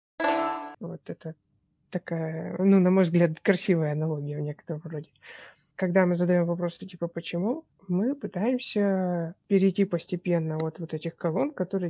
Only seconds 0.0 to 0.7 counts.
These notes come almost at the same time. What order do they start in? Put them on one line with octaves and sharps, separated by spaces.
E4 D4 D3